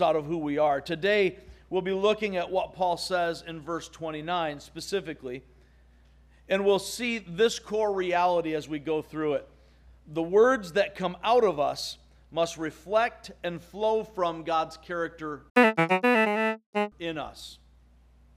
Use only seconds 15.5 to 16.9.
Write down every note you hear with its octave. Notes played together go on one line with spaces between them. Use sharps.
B3
A3
E3
F#3
B3
A3
G#3
A3
G#3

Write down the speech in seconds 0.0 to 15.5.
out of who we are. Today, we'll be looking at what Paul says in verse 29 specifically. And we'll see this core reality as we go through it. The words that come out of us must reflect and flow from God's character